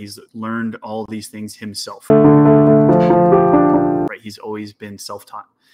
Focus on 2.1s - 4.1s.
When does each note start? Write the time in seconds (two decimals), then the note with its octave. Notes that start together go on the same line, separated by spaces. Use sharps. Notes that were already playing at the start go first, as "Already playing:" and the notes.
Already playing: D3 A3
2.24 D3
2.45 A3
2.67 A3
2.89 F3
3.10 F3
3.32 G4
3.53 D4
3.74 D4